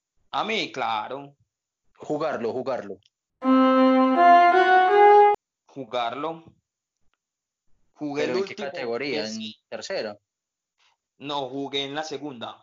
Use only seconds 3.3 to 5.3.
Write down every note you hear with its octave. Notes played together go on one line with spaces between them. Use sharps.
C4
F4
F#4
G#4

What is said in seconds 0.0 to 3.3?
A mí, claro. Jugarlo, jugarlo.